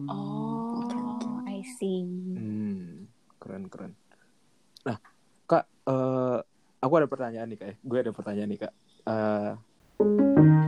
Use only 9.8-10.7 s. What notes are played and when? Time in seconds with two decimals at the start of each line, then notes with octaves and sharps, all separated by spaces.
10.00 G#3
10.18 C#4
10.37 D#3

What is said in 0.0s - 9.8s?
Hmm, Oh. I see. Hmm, keren keren. Nah, kak, eh, aku ada pertanyaan nih kak. ya. Gue ada pertanyaan nih kak. Eh,